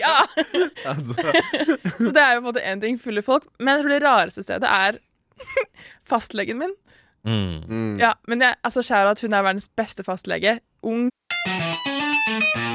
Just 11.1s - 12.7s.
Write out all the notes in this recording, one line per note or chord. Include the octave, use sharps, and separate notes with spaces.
F5
F#3
E3
B5
C#4
D4
A5
A3
D#5
A#2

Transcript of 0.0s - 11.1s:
ja. Så det er jo på en måte én ting, fulle folk. Men jeg tror det rareste stedet er fastlegen min. Mm. Mm. Ja, men jeg, altså, at hun er verdens beste fastlege. Ung,